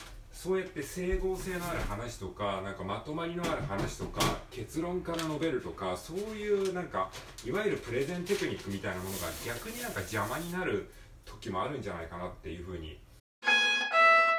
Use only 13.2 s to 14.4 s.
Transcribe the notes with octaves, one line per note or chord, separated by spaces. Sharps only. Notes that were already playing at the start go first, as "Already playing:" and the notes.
G#5
E5